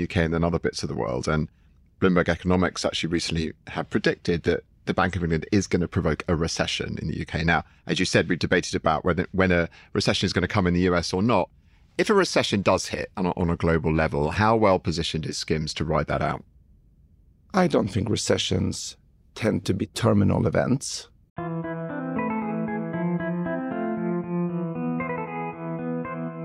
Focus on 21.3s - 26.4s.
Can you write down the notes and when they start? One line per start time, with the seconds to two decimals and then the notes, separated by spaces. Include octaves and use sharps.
21.38 E3 F4
21.64 E3 E4
21.89 C4 D4
22.16 A3 B4
22.30 A4
22.42 E3 G#4
22.68 E3 G#4
22.93 F3 E4
23.20 F3 E4
23.46 C4 E4
23.71 A3 F4
23.97 F3
24.24 F3
24.49 E3
24.75 B3
25.00 E3 C5
25.09 B4
25.18 A4
25.27 B3 G#4
25.53 E3
25.79 B3
26.05 E3 C5